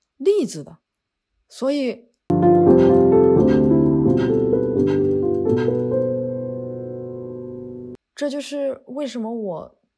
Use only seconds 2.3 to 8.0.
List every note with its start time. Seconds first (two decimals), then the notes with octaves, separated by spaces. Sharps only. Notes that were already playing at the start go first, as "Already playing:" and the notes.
Already playing: G2 D3 F3 F4
2.42 F4
2.66 F2 C3 G3 C4 G4
2.89 F4
3.12 A4
3.36 D2 D3 A3 C4 G4
3.70 E4
4.05 B2 G3 C4 F4
4.29 A4
4.53 B4
4.75 G2 D3 G3 B3 G4
4.99 G4
5.22 F4
5.45 B2 B3 A4
5.68 B4
5.91 C5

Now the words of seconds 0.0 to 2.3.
例子的，所以